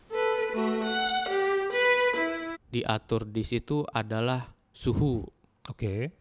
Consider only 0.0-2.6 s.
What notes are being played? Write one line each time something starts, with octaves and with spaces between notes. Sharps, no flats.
A4 B4
A3 F#4
F#5
G4
B4 B5
E4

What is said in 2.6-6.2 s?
diatur di situ adalah suhu. Oke.